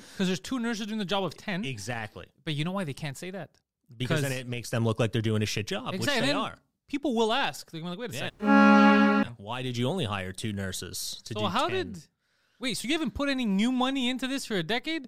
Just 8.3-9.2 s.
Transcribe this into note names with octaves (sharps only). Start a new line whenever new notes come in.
G#3 C#4